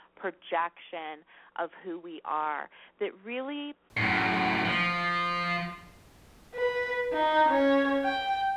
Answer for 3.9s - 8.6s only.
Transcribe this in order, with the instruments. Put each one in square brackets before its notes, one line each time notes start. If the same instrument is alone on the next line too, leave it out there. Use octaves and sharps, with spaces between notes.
[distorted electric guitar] F#2 A2
F3
[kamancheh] B4
D#4
C#4 C#5
G5